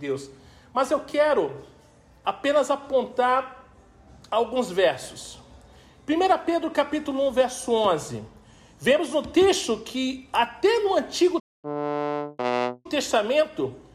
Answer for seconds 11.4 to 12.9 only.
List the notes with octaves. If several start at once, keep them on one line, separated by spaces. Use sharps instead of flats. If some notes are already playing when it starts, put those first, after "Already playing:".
D3
B2